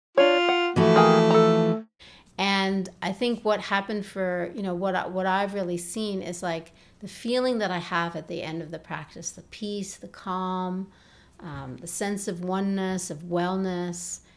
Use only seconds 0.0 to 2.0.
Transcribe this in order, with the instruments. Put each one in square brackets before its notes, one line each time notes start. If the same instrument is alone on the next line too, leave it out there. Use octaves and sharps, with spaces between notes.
[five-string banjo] D4 C#5 [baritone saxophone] F4
[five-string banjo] F#5
[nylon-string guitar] E3 F3 F#4 [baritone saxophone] A3
[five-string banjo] A#3 G#4 G5
A4 A#5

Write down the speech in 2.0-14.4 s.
and I think what happened for you know what I, what I've really seen is like the feeling that I have at the end of the practice, the peace, the calm, um, the sense of oneness, of wellness.